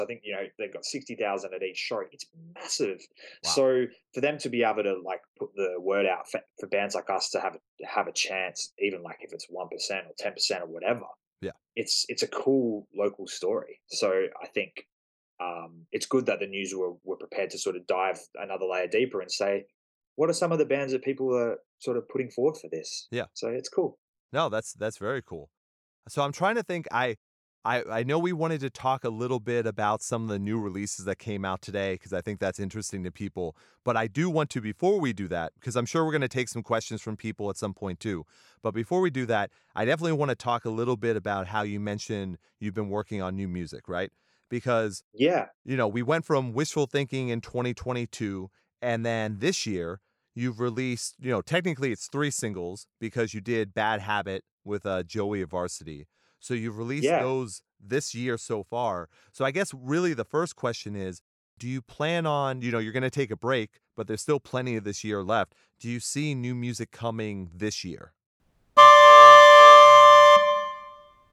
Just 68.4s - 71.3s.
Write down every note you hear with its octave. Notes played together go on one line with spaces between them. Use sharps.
D5 C6 D6